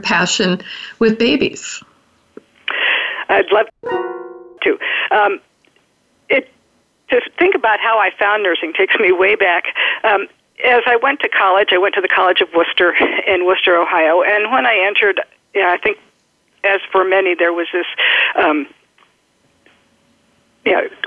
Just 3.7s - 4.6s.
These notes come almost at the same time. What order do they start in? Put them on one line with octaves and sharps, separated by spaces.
A#4 B4 A#5 F#4 F4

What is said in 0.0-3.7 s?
passion with babies? I'd love